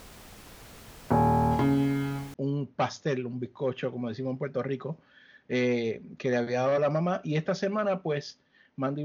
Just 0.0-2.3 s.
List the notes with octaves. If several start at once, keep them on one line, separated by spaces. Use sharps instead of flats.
D#1
C#3